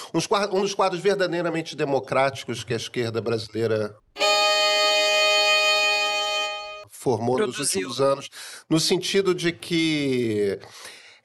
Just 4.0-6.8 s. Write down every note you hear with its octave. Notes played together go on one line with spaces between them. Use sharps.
G#4 D#5